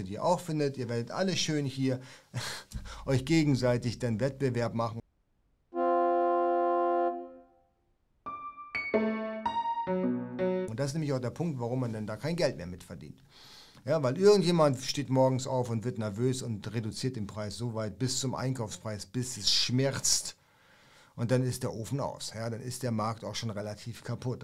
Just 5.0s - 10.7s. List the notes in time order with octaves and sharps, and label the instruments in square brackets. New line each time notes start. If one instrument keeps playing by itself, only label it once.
[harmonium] C4 F4
[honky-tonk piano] D6
C#7
A3
A#5
F#3
B2
F#3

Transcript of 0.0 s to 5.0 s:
die ihr auch findet. Ihr werdet alle schön hier euch gegenseitig den Wettbewerb machen.